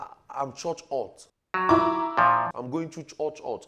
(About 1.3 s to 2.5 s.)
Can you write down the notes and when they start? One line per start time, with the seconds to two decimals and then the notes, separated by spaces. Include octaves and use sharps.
1.54 F#3
1.69 E4 A#5 D6
2.17 A#2 F3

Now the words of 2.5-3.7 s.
I'm going to church alt.